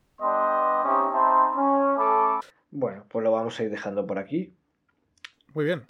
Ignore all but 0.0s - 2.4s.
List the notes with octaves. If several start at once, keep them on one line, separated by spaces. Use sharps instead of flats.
G3 B3 D4 D#5 G5 C6
C4 C#4 D#4 G4 E5 D#6
C4 D#4 E5 A5 B5 C6
C#4
A3 C#4 A4 B5 D6